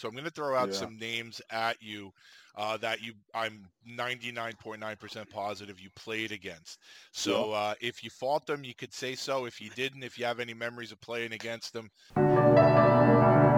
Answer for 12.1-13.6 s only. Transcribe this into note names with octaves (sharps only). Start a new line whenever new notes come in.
D3 F#4
E1
D5
A#3
D2 E5
D3 D5
E1
A#3
D2
D3